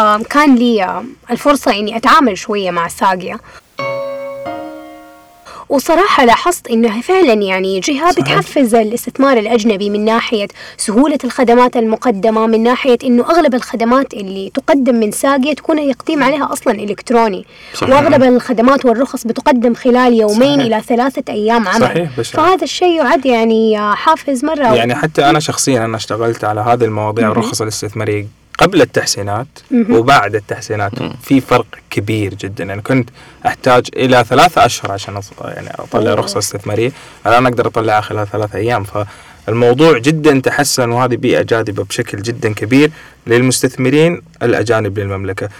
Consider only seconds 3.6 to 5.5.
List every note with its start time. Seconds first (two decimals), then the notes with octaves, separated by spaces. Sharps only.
3.79 C3 C#5
4.46 D#4 F5